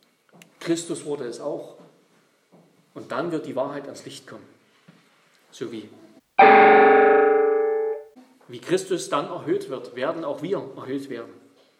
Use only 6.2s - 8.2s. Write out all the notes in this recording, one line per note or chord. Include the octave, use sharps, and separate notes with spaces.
G#4 A4 D5 G5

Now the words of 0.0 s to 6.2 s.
Christus wurde es auch. Und dann wird die Wahrheit ans Licht kommen. So wie,